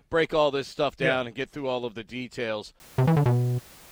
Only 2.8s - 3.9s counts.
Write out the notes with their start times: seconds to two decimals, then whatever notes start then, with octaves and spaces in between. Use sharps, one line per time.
2.98 C3
3.07 E3
3.17 D3
3.26 B2